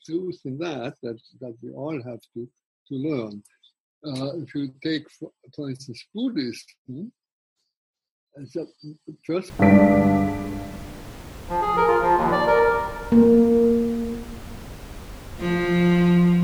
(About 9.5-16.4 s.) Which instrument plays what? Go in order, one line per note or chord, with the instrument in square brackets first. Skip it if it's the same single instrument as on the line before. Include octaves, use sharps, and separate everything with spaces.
[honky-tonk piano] G2 D3 G#3 D4 B6 D7
[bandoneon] F3
G#4
A#4
F4
F3
D#2
D5
A#4
[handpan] A#3
[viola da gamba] F3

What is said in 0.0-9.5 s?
truth in that that, that we all have to, to learn. Uh, if you take, for, for instance, Buddhism, so first